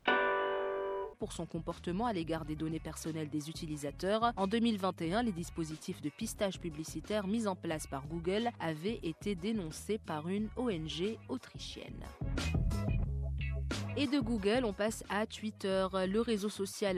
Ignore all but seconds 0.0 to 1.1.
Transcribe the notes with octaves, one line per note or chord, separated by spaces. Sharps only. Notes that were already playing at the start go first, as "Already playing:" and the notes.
G4 A4 B4 D5 F#5